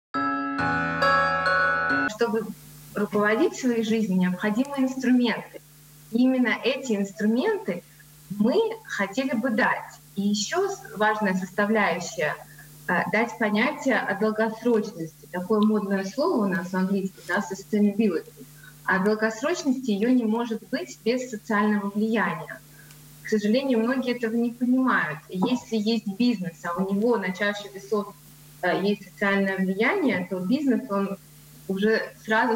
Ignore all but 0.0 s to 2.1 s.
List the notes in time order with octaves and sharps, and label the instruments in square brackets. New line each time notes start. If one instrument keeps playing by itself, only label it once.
[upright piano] C#3 [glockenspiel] E6 G#6
[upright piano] E2 [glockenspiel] F#6
[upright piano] C#5 [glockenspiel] E6 G#6
[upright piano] C#5 [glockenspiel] F#6
[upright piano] C#3 [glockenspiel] F#6